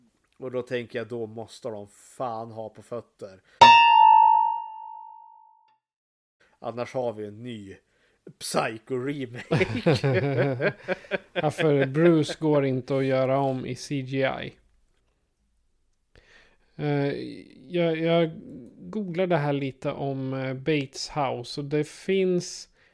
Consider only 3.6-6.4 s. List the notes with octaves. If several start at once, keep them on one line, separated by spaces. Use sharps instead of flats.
A5 A#5